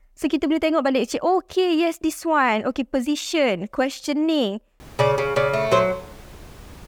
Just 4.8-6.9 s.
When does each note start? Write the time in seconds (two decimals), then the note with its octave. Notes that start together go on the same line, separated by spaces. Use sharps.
4.99 C#3 D5
5.18 C#3
5.36 C#3 D5
5.53 A3
5.72 F#3 C5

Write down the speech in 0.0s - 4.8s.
So kita boleh tengok balik cik, okay yes this one. Okay position, questioning,